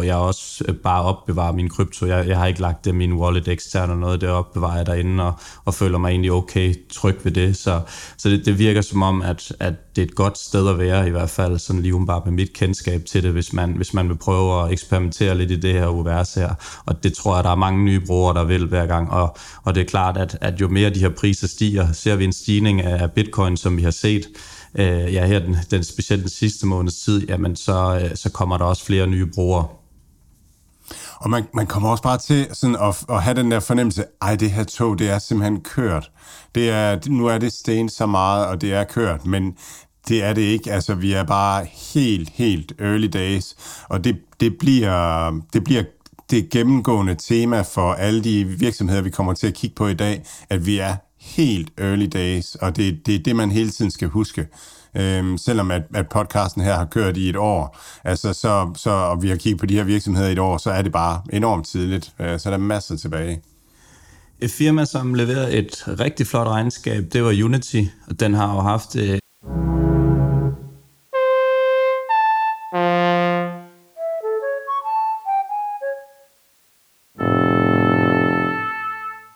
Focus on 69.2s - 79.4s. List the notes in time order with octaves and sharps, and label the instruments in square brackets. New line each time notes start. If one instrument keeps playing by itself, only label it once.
[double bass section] C2 C#3 E3
[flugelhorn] C5
A5
F3
[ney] E5
A4
C#5
C#6
A5
G5
G#5
C#5
[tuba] F1 [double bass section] A2 [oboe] A4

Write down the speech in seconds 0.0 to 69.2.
jeg også øh, bare opbevarer min krypto. Jeg, jeg har ikke lagt det min wallet ekstern og noget, det opbevarer jeg derinde og, og føler mig egentlig okay tryg ved det. Så, så det, det virker som om, at, at det er et godt sted at være, i hvert fald sådan lige bare med mit kendskab til det, hvis man, hvis man vil prøve at eksperimentere lidt i det her univers her. Og det tror jeg, der er mange nye brugere, der vil hver gang. Og, og det er klart, at, at jo mere de her priser stiger, ser vi en stigning af bitcoin, som vi har set, øh, ja, her den, den, specielt den sidste måneds tid, jamen så, øh, så kommer der også flere nye brugere. Og man, man kommer også bare til sådan at, at have den der fornemmelse, ej, det her tog, det er simpelthen kørt. Det er, nu er det sten så meget, og det er kørt, men det er det ikke. Altså, vi er bare helt, helt early days, og det, det bliver, det bliver det gennemgående tema for alle de virksomheder, vi kommer til at kigge på i dag, at vi er helt early days, og det, det er det, man hele tiden skal huske. Øhm, selvom at, at podcasten her har kørt i et år, altså så, så, og vi har kigget på de her virksomheder i et år, så er det bare enormt tidligt. Øh, så er der masser tilbage. Et firma, som leverede et rigtig flot regnskab, det var Unity, og den har jo haft øh,